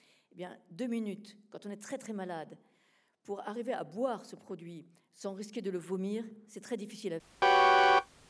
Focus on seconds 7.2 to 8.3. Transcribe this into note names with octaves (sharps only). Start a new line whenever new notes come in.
F#4 G4 B4 C#5 G5